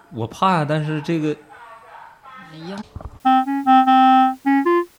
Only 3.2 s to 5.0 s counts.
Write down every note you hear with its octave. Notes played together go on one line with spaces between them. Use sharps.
C4
C#4
C4
C4
C#4
F4